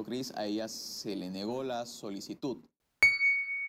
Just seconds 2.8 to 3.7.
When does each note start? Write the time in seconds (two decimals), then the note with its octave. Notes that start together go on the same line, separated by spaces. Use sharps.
3.03 C#7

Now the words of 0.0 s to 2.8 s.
Chris, a ella se le negó la solicitud